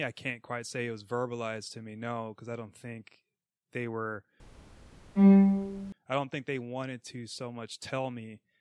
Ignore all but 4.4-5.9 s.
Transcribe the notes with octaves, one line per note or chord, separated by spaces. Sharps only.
G3